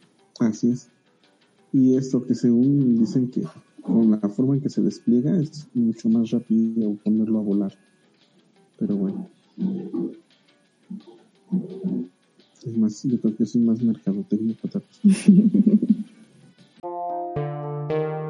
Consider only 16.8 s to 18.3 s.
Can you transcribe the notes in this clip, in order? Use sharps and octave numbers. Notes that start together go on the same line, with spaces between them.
F3
D#4
D3 D5
A4
D#3 G4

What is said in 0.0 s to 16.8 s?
Así es. Y esto que según dicen que con la forma en que se despliega es mucho más rápido ponerlo a volar pero bueno. Es más, yo creo que es más mercadotecnia pues